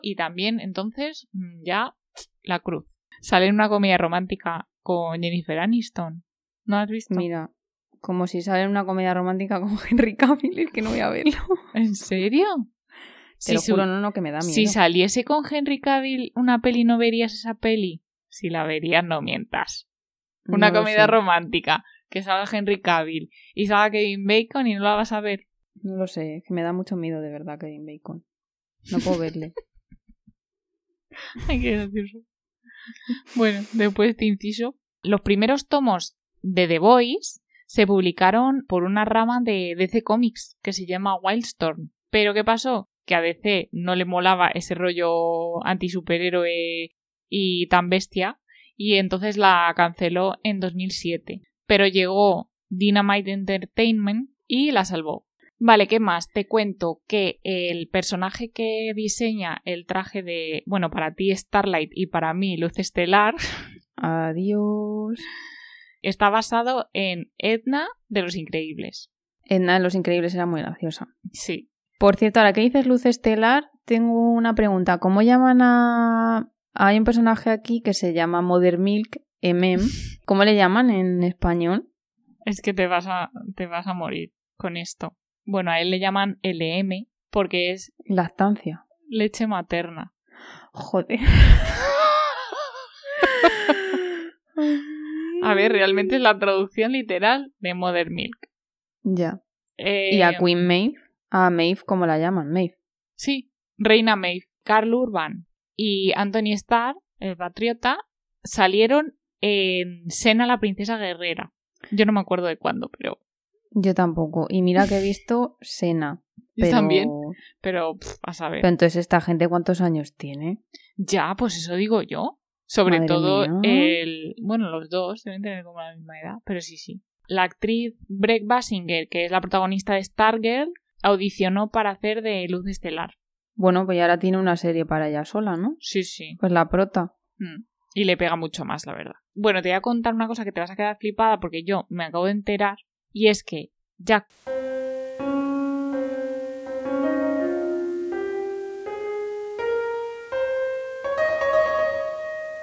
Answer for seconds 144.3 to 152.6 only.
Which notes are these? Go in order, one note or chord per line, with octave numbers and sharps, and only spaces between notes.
C4
C#4
C4
C4
C#4
D#4
D#4
F4
G4
G#4
A#4
C5
C#5
D#5
D#5
C#5
D#5
C#5
D#5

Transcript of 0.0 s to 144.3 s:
y también entonces mm, ya la cruz. Sale en una comedia romántica con Jennifer Aniston. ¿No has visto? Mira, como si sale en una comedia romántica con Henry Cavill, es que no voy a verlo. ¿En serio? Te lo juro, no, no, que me da miedo. Si saliese con Henry Cavill una peli, ¿no verías esa peli? Si la verías, no mientas. Una No comedia romántica. Que salga Henry Cavill y salga Kevin Bacon y no la vas a ver. No lo sé, es que me da mucho miedo de verdad Kevin Bacon. No puedo verle. Ay, qué gracioso. Bueno, después de este inciso, los primeros tomos de The Boys se publicaron por una rama de DC Comics que se llama Wildstorm. Pero ¿qué pasó? Que a DC no le molaba ese rollo antisuperhéroe y tan bestia y entonces la canceló en 2007. Pero llegó Dynamite Entertainment y la salvó. Vale, ¿qué más? Te cuento que el personaje que diseña el traje de, bueno, para ti Starlight y para mí Luz Estelar, Adiós. está basado en Edna de Los Increíbles. Edna en Los Increíbles era muy graciosa. Sí. Por cierto, ahora que dices luz estelar, tengo una pregunta. ¿Cómo llaman a... Hay un personaje aquí que se llama Mother Milk, MM. ¿Cómo le llaman en español? Es que te vas a, te vas a morir con esto. Bueno, a él le llaman LM porque es Lactancia. leche materna. Joder. A ver, realmente es la traducción literal de Mother Milk. Ya. Eh, ¿Y a Queen Maeve? A Maeve, ¿cómo la llaman? Maeve. Sí, Reina Maeve, Carl Urban y Anthony Starr, el patriota, salieron en Sena la princesa guerrera. Yo no me acuerdo de cuándo, pero Yo tampoco. Y mira que he visto Sena. yo Pero... también, pero pff, a saber. Pero entonces, ¿esta gente cuántos años tiene? Ya, pues eso digo yo. Sobre Madre todo mía. el, bueno, los dos deben tener como la misma edad, pero sí, sí. La actriz Breck Basinger, que es la protagonista de Stargirl, audicionó para hacer de Luz Estelar. Bueno, pues ya ahora tiene una serie para ella sola, ¿no? Sí, sí. Pues la prota. Mm. Y le pega mucho más, la verdad. Bueno, te voy a contar una cosa que te vas a quedar flipada porque yo me acabo de enterar. Y es que Jack